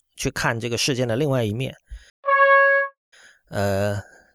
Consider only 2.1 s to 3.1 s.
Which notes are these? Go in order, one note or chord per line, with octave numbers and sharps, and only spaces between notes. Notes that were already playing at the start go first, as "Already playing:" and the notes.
C#5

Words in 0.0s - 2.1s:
去看这个事件的另外一面，